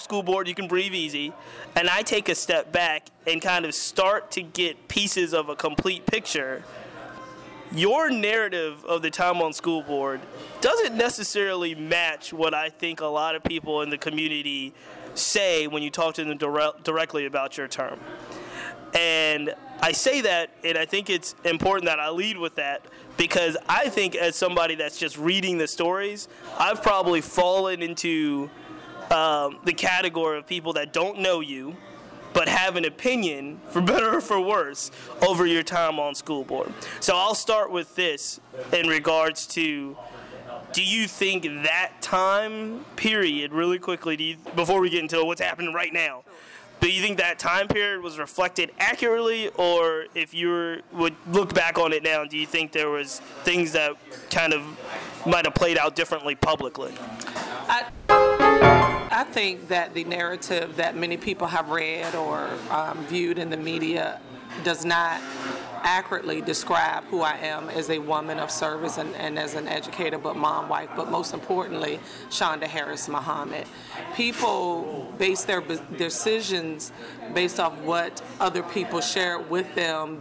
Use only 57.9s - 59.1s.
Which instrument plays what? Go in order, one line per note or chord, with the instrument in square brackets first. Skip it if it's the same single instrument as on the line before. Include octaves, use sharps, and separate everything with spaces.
[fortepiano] G#4 C5 E6
C#4 G#4 A4
E2 B2 F5
C6